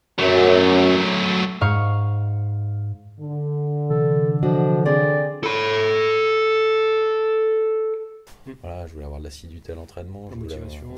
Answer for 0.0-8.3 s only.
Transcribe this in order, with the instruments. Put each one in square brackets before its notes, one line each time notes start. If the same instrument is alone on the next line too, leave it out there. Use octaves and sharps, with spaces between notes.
[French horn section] F#2 [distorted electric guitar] F#3 A3
[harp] G#2 F5 C#6
[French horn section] D3
[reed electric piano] C3 E3 [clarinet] A4
[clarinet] F3 [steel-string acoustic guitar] D4 F#4 D#5
[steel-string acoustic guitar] C4 G#4 [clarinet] D5
[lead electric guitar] A4 B5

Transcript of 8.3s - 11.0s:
Hmm. Voilà, je voulais avoir de l'assiduité à l'entraînement, de la